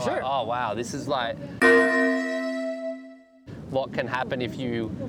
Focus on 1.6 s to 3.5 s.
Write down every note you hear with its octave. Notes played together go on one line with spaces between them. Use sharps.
C4 F4 A#4 E5 C6 A#6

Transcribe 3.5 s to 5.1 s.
what can happen if you